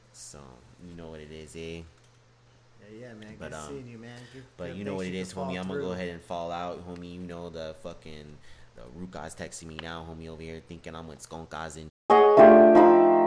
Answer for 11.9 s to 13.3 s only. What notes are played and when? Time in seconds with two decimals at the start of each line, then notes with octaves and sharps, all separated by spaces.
12.10 G#4 C#5 D#5 F#5
12.37 A3 D4 F4 G4
12.75 F3 D#4 B5 E6